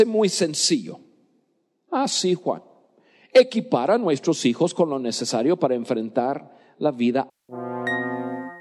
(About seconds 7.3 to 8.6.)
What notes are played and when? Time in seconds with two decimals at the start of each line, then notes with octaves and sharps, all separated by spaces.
7.52 B2 F3
7.87 C4 A#6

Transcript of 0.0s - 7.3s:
muy sencillo. Ah, sí, Juan. Equipar a nuestros hijos con lo necesario para enfrentar la vida